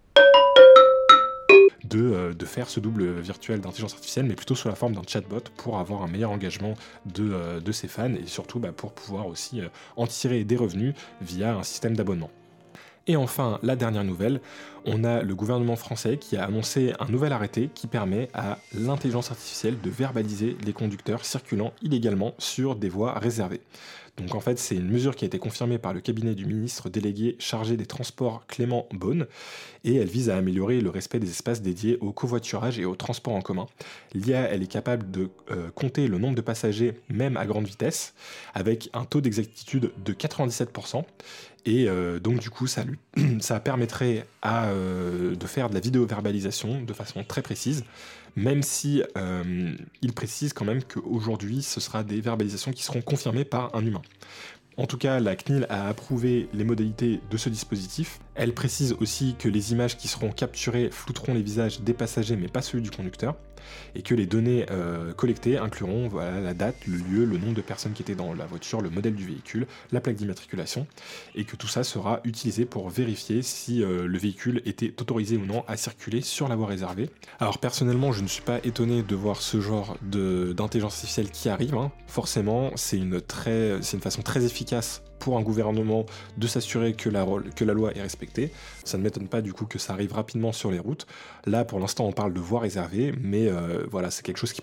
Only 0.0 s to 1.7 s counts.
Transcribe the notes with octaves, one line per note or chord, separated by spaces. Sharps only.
C#5
B5
C5
E6
E6
G4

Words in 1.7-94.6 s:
euh, de, faire ce double virtuel d'intelligence artificielle, mais plutôt sous la forme d'un chatbot pour avoir un meilleur engagement de, de ses fans et surtout bah, pour pouvoir aussi en tirer des revenus via un système d'abonnement. Et enfin, la dernière nouvelle, on a le gouvernement français qui a annoncé un nouvel arrêté qui permet à l'intelligence artificielle de verbaliser les conducteurs circulant illégalement sur des voies réservées. Donc en fait, c'est une mesure qui a été confirmée par le cabinet du ministre délégué chargé des transports Clément Beaune, et elle vise à améliorer le respect des espaces dédiés au covoiturage et au transport en commun. L'IA, elle est capable de euh, compter le nombre de passagers même à grande vitesse, avec un taux d'exactitude de 97%, et euh, donc du coup, ça ça permettrait à, de faire de la vidéo verbalisation de façon très précise, même si il précise quand même qu'aujourd'hui ce sera des verbalisations qui seront confirmées par un humain. En tout cas, la CNIL a approuvé les modalités de ce dispositif. Elle précise aussi que les images qui seront capturées flouteront les visages des passagers mais pas celui du conducteur, et que les données euh, collectées incluront la date, le lieu, le nombre de personnes qui étaient dans la voiture, le modèle du véhicule, la plaque d'immatriculation, et que tout ça sera utilisé pour vérifier si euh, le véhicule était autorisé ou non à circuler sur la voie réservée. Alors personnellement, je ne suis pas étonné de voir ce genre d'intelligence artificielle qui arrive. Hein. Forcément, c'est une, une façon très efficace pour un gouvernement de s'assurer que la, loi est respectée. Ça ne m'étonne pas du coup que ça arrive rapidement sur les routes. Là, pour l'instant, on parle de voies réservées, mais euh, voilà, c'est quelque chose qui